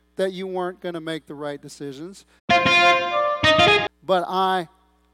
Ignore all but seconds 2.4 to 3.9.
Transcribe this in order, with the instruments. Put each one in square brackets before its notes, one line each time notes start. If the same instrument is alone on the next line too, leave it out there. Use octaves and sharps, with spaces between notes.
[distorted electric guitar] F4 [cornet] C5
[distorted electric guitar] F4
[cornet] C5
D5
[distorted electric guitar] D#4 [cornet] D#5
[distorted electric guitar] F4
G#4